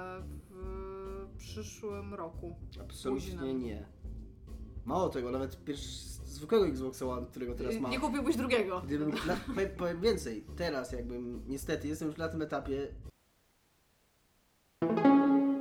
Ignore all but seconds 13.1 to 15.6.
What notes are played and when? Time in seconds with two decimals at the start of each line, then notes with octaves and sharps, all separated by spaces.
14.82 E3
14.89 A3
14.97 G#4
15.05 C#4